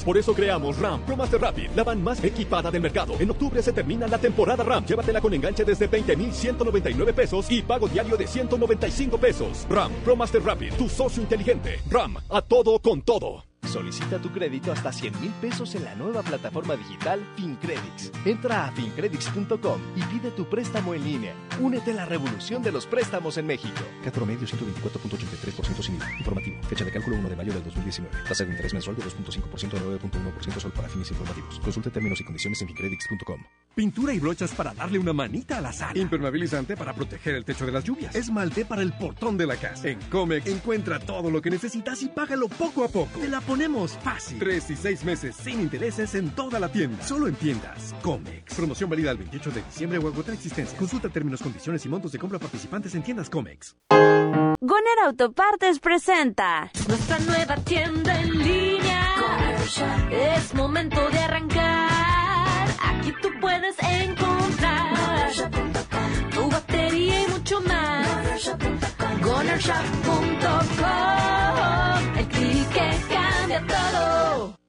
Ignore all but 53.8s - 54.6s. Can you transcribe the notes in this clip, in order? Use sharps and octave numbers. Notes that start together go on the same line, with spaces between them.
D#3 G#4 C5
D#3